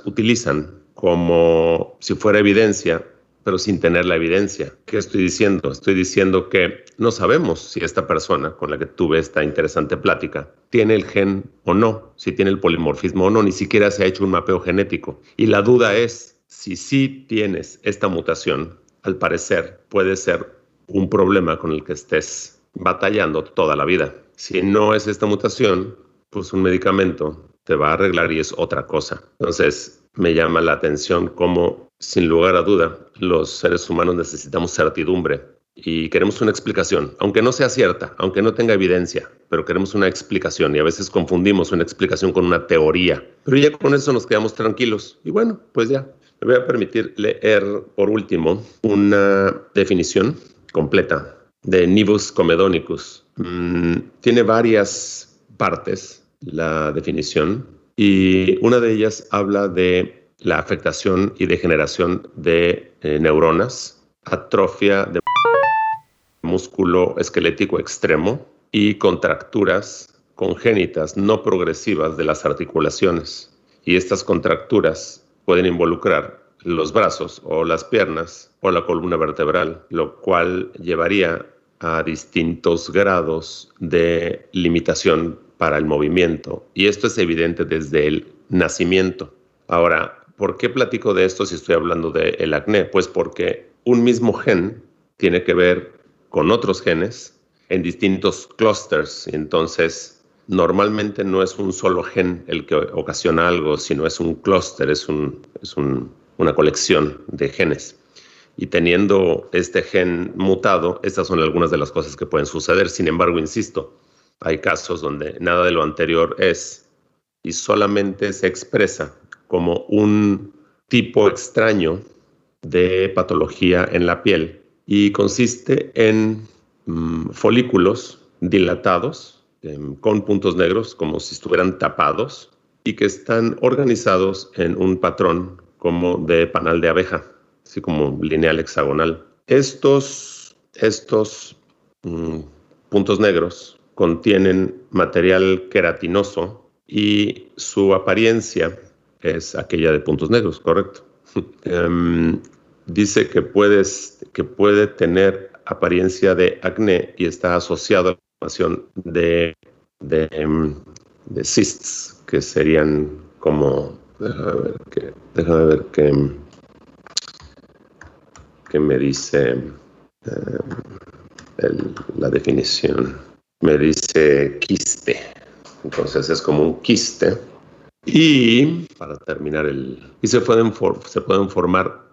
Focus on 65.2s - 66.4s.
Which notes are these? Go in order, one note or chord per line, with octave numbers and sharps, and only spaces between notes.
B5
D6
A#4
C#5
A5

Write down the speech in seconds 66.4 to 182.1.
músculo esquelético extremo y contracturas congénitas no progresivas de las articulaciones. Y estas contracturas pueden involucrar los brazos o las piernas o la columna vertebral, lo cual llevaría a distintos grados de limitación para el movimiento. Y esto es evidente desde el nacimiento. Ahora, ¿por qué platico de esto si estoy hablando del el acné? Pues porque un mismo gen tiene que ver con otros genes en distintos clusters. Entonces, normalmente no es un solo gen el que ocasiona algo, sino es un clúster, es, un, es una colección de genes. Y teniendo este gen mutado, estas son algunas de las cosas que pueden suceder. Sin embargo, insisto, hay casos donde nada de lo anterior es y solamente se expresa como un tipo extraño de patología en la piel y consiste en mm, folículos dilatados em, con puntos negros como si estuvieran tapados y que están organizados en un patrón como de panal de abeja, así como lineal hexagonal. Estos, estos mm, puntos negros contienen material queratinoso y su apariencia es aquella de puntos negros, correcto. Em, dice que, puedes, que puede tener apariencia de acné y está asociado a la formación de, de, em, de, cysts, que serían como, déjame ver déjame ver qué, qué me dice em, la definición. Me dice quiste. Entonces es como un quiste. Y para terminar el... Y se pueden, se pueden formar